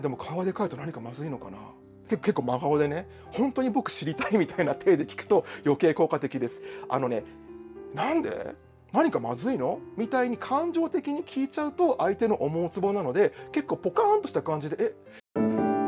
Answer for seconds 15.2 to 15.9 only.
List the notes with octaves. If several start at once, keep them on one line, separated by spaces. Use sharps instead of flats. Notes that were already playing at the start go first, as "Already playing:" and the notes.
A2 E4 A4
E4
A2 D4 G4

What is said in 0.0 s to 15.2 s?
でも顔がでかいと何かまずいのかな。結構真顔でね本当に僕知りたいみたいな体で聞くと余計効果的です。あのねなんで？何かまずいの？みたいに感情的に聞いちゃうと相手の思うツボなので結構ポカーンとした感じで、え、